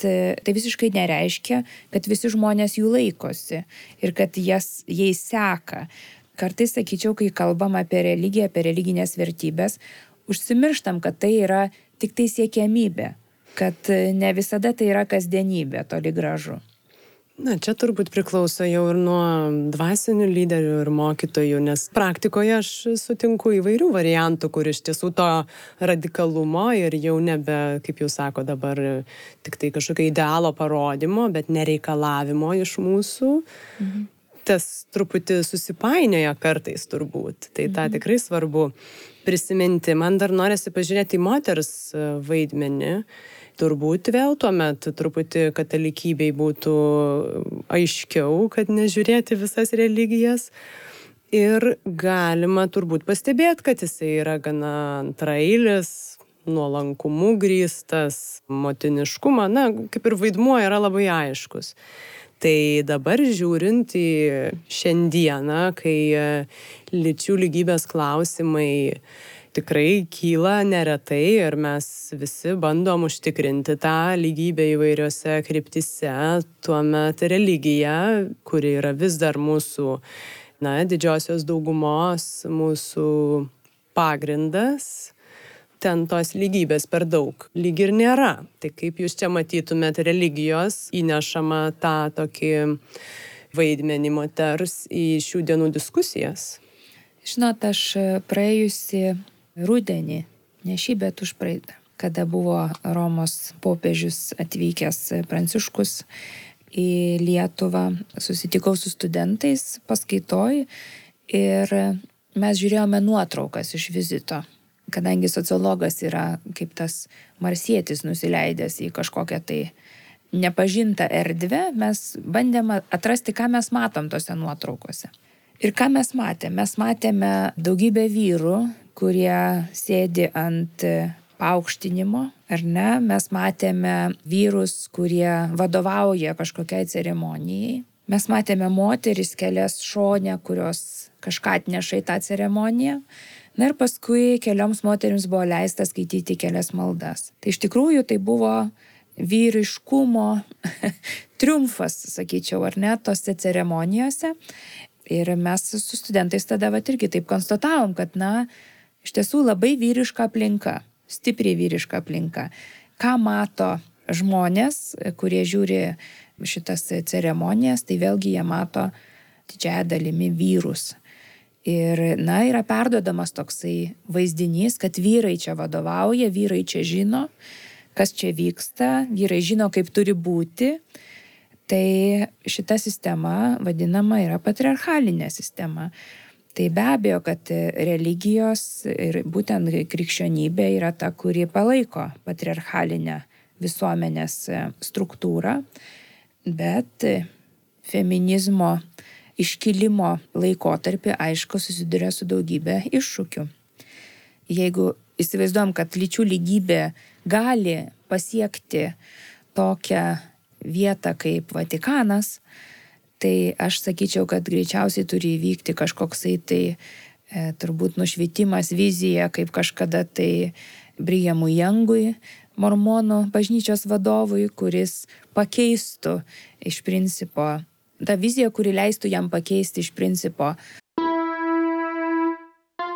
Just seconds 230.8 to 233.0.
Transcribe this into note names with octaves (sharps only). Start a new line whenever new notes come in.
E4
F4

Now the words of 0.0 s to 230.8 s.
e, tai visiškai nereiškia, kad visi žmonės jų laikosi ir kad jas, jais seka. Kartais, sakyčiau, kai kalbam apie religiją, apie religinės vertybės, užsimirštam, kad tai yra tik tai siekiamybė, kad e, ne visada tai yra kasdienybė, toli gražu. Na, čia turbūt priklauso jau ir nuo dvasinių lyderių ir mokytojų, nes praktikoje aš sutinku įvairių variantų, kur iš tiesų to radikalumo ir jau nebe, kaip jūs sako, dabar tik tai kažkokio idealo parodymo, bet nereikalavimo iš mūsų. Mhm. Tas truputį susipainioja kartais turbūt. Tai tą mhm. tikrai svarbu prisiminti. Man dar norisi pažiūrėti į moters vaidmenį turbūt vėl tuomet truputį katalikybei būtų aiškiau, kad nežiūrėti visas religijas. Ir galima turbūt pastebėti, kad jisai yra gana antrailis, nuolankumu grįstas, motiniškumą, na, kaip ir vaidmuo yra labai aiškus. Tai dabar žiūrint į šiandieną, kai lyčių lygybės klausimai tikrai kyla neretai ir mes visi bandom užtikrinti tą lygybę įvairiose kryptise, tuomet religija, kuri yra vis dar mūsų, na, didžiosios daugumos, mūsų pagrindas, ten tos lygybės per daug lyg ir nėra. Tai kaip jūs čia matytumėt religijos įnešama tą tokį vaidmenį moters į šių dienų diskusijas? Žinot, aš praėjusi rudenį, ne šį, bet už praeitą, kada buvo Romos popiežius atvykęs Pranciškus į Lietuvą, susitikau su studentais paskaitoj ir mes žiūrėjome nuotraukas iš vizito. Kadangi sociologas yra kaip tas marsietis nusileidęs į kažkokią tai nepažintą erdvę, mes bandėme atrasti, ką mes matom tose nuotraukose. Ir ką mes matėme? Mes matėme daugybę vyrų, kurie sėdi ant paaukštinimo, ar ne? Mes matėme vyrus, kurie vadovauja kažkokiai ceremonijai. Mes matėme moteris kelias šonę, kurios kažką atneša į tą ceremoniją. Na ir paskui kelioms moteriams buvo leista skaityti kelias maldas. Tai iš tikrųjų tai buvo vyriškumo triumfas, sakyčiau, ar ne, tose ceremonijose. Ir mes su studentais tada va irgi taip konstatavom, kad, na, iš tiesų labai vyriška aplinka, stipriai vyriška aplinka. Ką mato žmonės, kurie žiūri šitas ceremonijas, tai vėlgi jie mato didžiąją dalimi vyrus. Ir, na, yra perdodamas toksai vaizdinys, kad vyrai čia vadovauja, vyrai čia žino, kas čia vyksta, vyrai žino, kaip turi būti Tai šita sistema vadinama yra patriarchalinė sistema. Tai be abejo, kad religijos ir būtent krikščionybė yra ta, kuri palaiko patriarchalinę visuomenės struktūrą, bet feminizmo iškilimo laikotarpį, aišku, susiduria su daugybė iššūkių. Jeigu įsivaizduom, kad lyčių lygybė gali pasiekti tokią vietą kaip Vatikanas, tai aš sakyčiau, kad greičiausiai turi įvykti kažkoksai tai e, turbūt nušvietimas, vizija, kaip kažkada tai Briamų Jangui, mormonų bažnyčios vadovui, kuris pakeistų iš principo, tą viziją, kuri leistų jam pakeisti iš principo